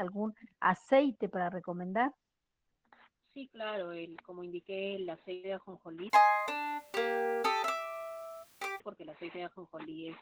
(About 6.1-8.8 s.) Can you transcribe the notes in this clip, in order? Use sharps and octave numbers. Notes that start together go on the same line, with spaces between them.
D#5 G#5 C6
D4
A#3 G4
G4 A4 D#6
E5 D6
G4 D6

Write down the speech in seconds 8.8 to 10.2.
porque el aceite de ajonjolí es